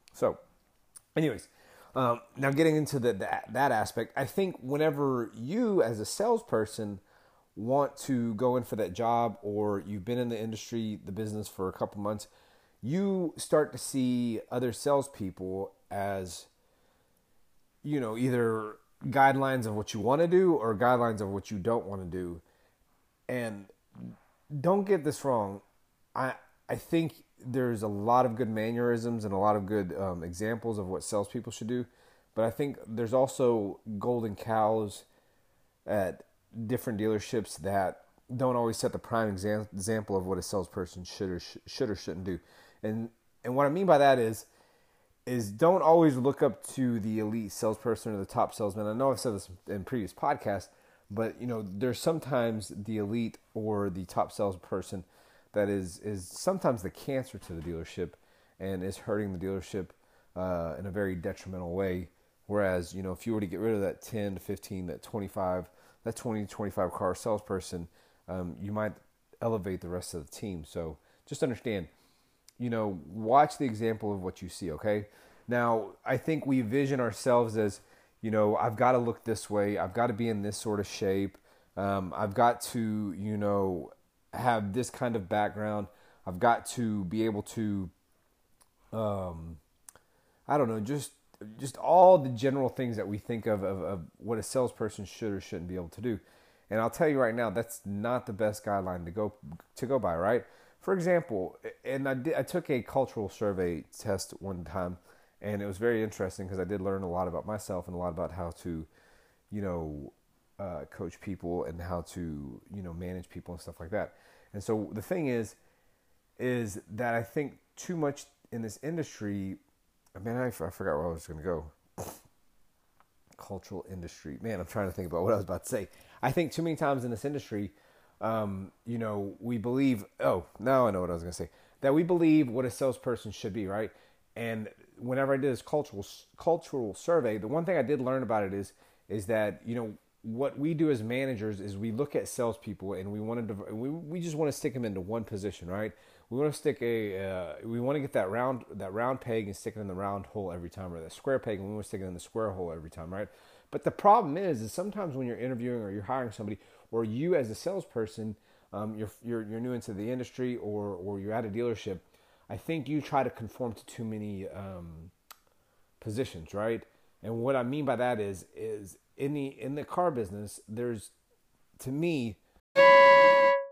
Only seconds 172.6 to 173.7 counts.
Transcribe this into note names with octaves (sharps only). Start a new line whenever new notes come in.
C#5 B5